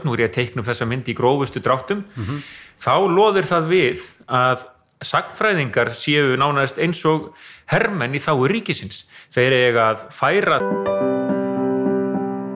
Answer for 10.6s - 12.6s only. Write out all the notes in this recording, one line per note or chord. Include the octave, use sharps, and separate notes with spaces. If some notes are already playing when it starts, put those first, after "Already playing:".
Already playing: G3 B4
G3
D5
C3
G3
C3
G3
G3